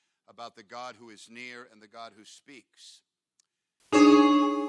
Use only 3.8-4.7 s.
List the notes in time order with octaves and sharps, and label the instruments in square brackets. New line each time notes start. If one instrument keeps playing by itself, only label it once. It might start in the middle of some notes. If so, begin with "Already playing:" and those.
[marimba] D4 D#4 [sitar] G#4 C#5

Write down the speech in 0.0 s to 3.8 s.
about the God who is near and the God who speaks.